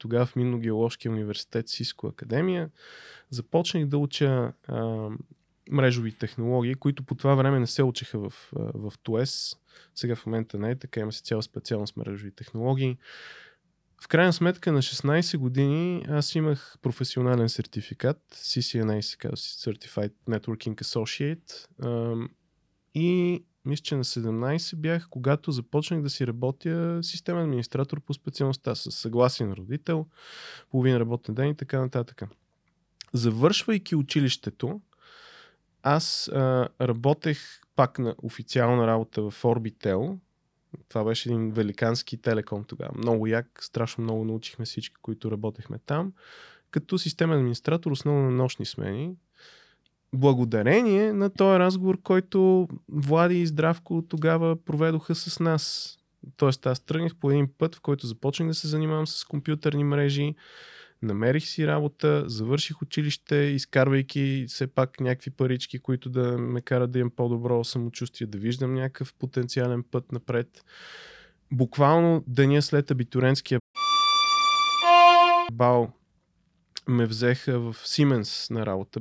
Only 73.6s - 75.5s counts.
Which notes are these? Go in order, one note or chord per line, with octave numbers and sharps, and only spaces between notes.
D6
F4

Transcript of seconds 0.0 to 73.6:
тогава в Минно-геоложкия университет Сиско академия. Започнах да уча а, мрежови технологии, които по това време не се учеха в, в ТОЕС. Сега в момента не е така, има си цяла специалност мрежови технологии. В крайна сметка на 16 години аз имах професионален сертификат, CCNA се казва Certified Networking Associate и мисля, че на 17 бях, когато започнах да си работя системен администратор по специалността с съгласие на родител, половин работен ден и така нататък. Завършвайки училището, аз а, работех пак на официална работа в Orbitel. Това беше един великански телеком тогава. Много як, страшно много научихме всички, които работехме там. Като системен администратор, основно на нощни смени, благодарение на този разговор, който Влади и Здравко тогава проведоха с нас. Тоест аз тръгнах по един път, в който започнах да се занимавам с компютърни мрежи, намерих си работа, завърших училище, изкарвайки все пак някакви парички, които да ме карат да имам по-добро самочувствие, да виждам някакъв потенциален път напред. Буквално деня след абитуренския